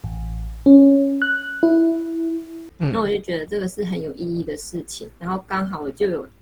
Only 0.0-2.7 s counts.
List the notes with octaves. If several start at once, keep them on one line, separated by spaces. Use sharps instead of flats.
A1
C#4
F#6
E4